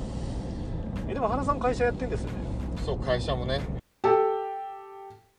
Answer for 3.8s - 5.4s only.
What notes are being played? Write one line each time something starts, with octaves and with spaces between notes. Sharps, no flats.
G4 A4 G5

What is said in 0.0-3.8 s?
えでも原さん会社やってんですよね。そう会社もね、